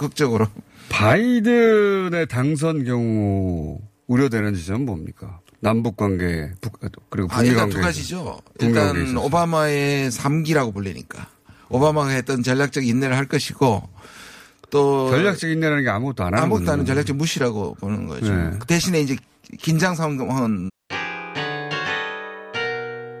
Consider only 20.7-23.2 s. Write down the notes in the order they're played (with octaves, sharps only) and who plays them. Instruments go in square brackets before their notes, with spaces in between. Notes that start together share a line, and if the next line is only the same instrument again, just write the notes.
[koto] F3 D#4 G4 G#4 B4
D3 D#4 B4 C#5 F#5
F#4 C5 C#5 F5
G3 A4 B4 C#5 D#5
B2 A#4 F5 F#5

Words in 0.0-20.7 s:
극적으로. 바이든의 당선 경우 우려되는 지점은 뭡니까? 남북 관계, 북, 그리고 아, 북미 일단 관계. 두 가지죠. 일단. 오바마의 3기라고 불리니까. 오바마가 했던 전략적 인내를 할 것이고 또 전략적 인내라는 게 아무것도 안 하는 아무것도 안 하는. 전략적 무시라고 보는 거죠. 네. 그 대신에 이제 긴장 상황은